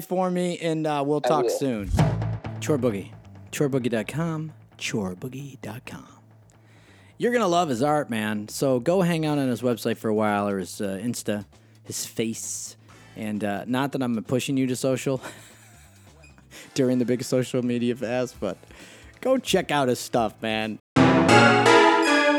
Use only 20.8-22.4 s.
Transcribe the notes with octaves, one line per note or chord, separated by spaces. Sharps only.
F#2 C3 E3
A#2 C#4 G#4 F#5 F6 E7
E4 G#4 A#4 A5 B5
D4 G#6 D#7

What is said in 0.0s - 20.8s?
for me, and uh, we'll talk soon. Chor Boogie chorboogie.com, chorboogie.com. You're going to love his art, man. So go hang out on his website for a while or his uh, Insta, his face. And uh, not that I'm pushing you to social during the big social media fast, but go check out his stuff, man.